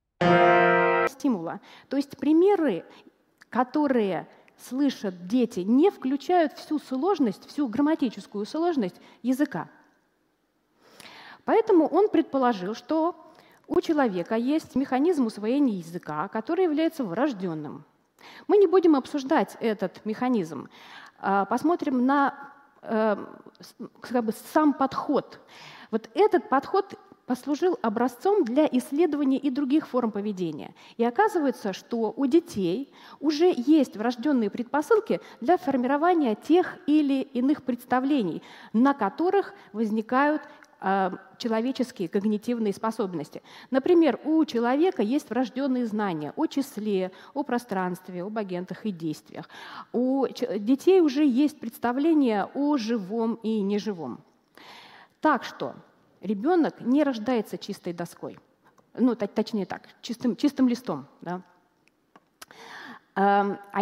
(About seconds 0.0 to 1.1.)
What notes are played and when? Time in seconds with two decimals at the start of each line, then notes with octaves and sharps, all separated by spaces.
0.21 F3 F4 A#4 E5 G5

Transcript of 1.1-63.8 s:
стимула. То есть примеры, которые слышат дети, не включают всю сложность, всю грамматическую сложность языка. Поэтому он предположил, что у человека есть механизм усвоения языка, который является врожденным. Мы не будем обсуждать этот механизм. А, посмотрим на э, как бы, сам подход. Вот этот подход послужил образцом для исследования и других форм поведения. И оказывается, что у детей уже есть врожденные предпосылки для формирования тех или иных представлений, на которых возникают э, человеческие когнитивные способности. Например, у человека есть врожденные знания о числе, о пространстве, об агентах и действиях. У детей уже есть представление о живом и неживом. Так что ребенок не рождается чистой доской. Ну, точнее так, чистым, чистым листом. Да? А